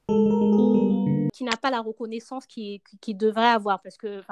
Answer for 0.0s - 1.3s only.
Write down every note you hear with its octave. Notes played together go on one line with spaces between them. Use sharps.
G#3 A4
G#3 A#4
G#3
G#4
B3
G3 A#4
A#3
D3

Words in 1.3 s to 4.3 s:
qui n'a pas la reconnaissance qu'il qui devrait avoir. Parce que